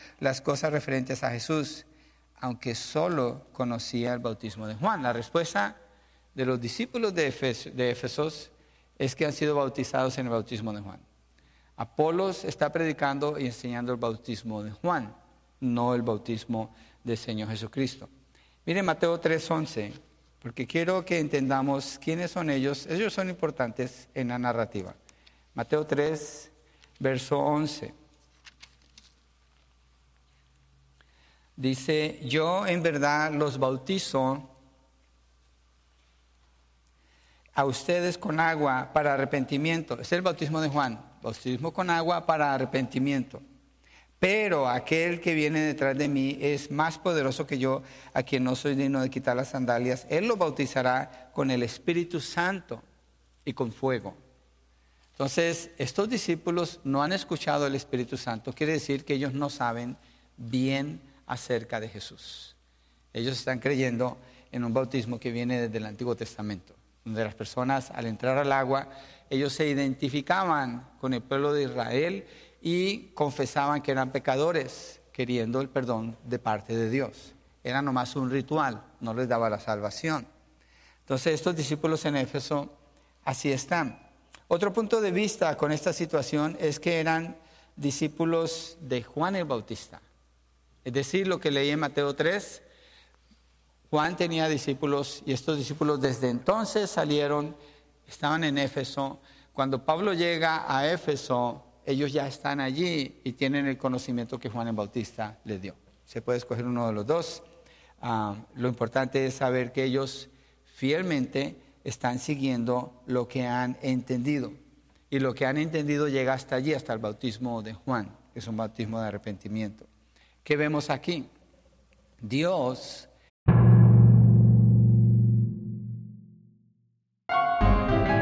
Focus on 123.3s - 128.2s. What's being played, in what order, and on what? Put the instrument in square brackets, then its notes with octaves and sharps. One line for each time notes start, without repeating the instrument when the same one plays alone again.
[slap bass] A#2 E3 F#3 G#3
[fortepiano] F5 F#5 C#6
[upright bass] G1 [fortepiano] G#3 C4
[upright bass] A#3
[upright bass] A2 [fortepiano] E4 G4
[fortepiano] G3 G#5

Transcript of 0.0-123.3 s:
las cosas referentes a Jesús, aunque solo conocía el bautismo de Juan. La respuesta de los discípulos de, Éfesos es que han sido bautizados en el bautismo de Juan. Apolos está predicando y enseñando el bautismo de Juan, no el bautismo del Señor Jesucristo. Miren Mateo 3:11 porque quiero que entendamos quiénes son ellos. Ellos son importantes en la narrativa. Mateo 3, verso 11. Dice, yo en verdad los bautizo a ustedes con agua para arrepentimiento. Es el bautismo de Juan, bautismo con agua para arrepentimiento. Pero aquel que viene detrás de mí es más poderoso que yo, a quien no soy digno de quitar las sandalias. Él lo bautizará con el Espíritu Santo y con fuego. Entonces, estos discípulos no han escuchado el Espíritu Santo. Quiere decir que ellos no saben bien acerca de Jesús. Ellos están creyendo en un bautismo que viene desde el Antiguo Testamento, donde las personas al entrar al agua, ellos se identificaban con el pueblo de Israel y confesaban que eran pecadores, queriendo el perdón de parte de Dios. Era nomás un ritual, no les daba la salvación. Entonces estos discípulos en Éfeso así están. Otro punto de vista con esta situación es que eran discípulos de Juan el Bautista. Es decir, lo que leí en Mateo 3, Juan tenía discípulos y estos discípulos desde entonces salieron, estaban en Éfeso. Cuando Pablo llega a Éfeso, ellos ya están allí y tienen el conocimiento que Juan el Bautista les dio. Se puede escoger uno de los dos. Ah, lo importante es saber que ellos fielmente están siguiendo lo que han entendido. Y lo que han entendido llega hasta allí, hasta el bautismo de Juan, que es un bautismo de arrepentimiento. ¿Qué vemos aquí? Dios